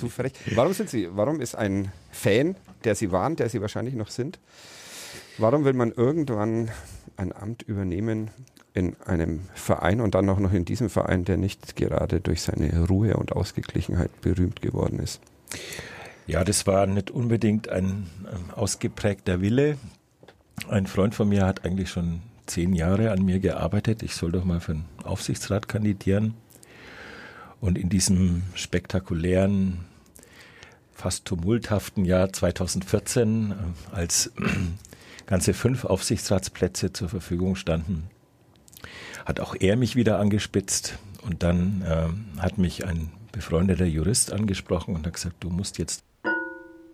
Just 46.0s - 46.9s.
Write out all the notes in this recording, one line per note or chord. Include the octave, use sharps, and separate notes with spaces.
E4 F4 C5